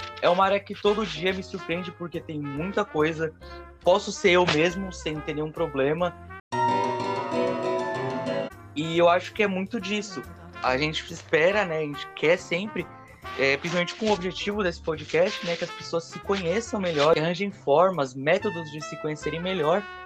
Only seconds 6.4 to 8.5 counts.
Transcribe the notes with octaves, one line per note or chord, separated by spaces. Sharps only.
B2 A#5
G3 B3
B2
G3 B3
C#3
F#3 B3 E4
C#3
F#3 B3 E4
E2 A5
C3 E3 A3 C#4
E2
C3 E3 A3 C#4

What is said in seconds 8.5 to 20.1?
E eu acho que é muito disso. A gente espera, né? A gente quer sempre, é, principalmente com o objetivo desse podcast, né? Que as pessoas se conheçam melhor, arranjem formas, métodos de se conhecerem melhor,